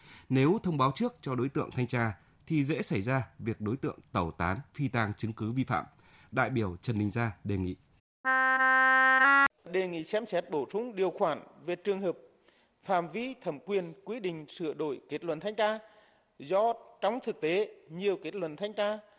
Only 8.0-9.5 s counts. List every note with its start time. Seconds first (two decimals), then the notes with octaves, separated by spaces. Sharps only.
8.25 C4
8.58 C4
9.20 C4
9.24 C#4